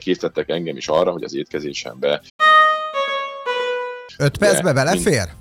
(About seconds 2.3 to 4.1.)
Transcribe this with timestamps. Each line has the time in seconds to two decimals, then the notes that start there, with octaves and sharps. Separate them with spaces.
2.40 D#5
2.94 C#5
3.46 B4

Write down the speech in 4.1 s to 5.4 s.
5 percbe belefér?